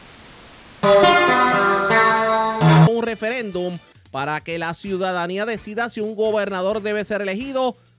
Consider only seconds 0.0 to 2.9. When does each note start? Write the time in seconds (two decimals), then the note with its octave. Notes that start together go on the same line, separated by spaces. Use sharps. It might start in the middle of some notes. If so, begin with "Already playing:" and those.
0.83 G3
1.03 F4
1.28 B3
1.53 G3
1.90 A3
2.61 D#2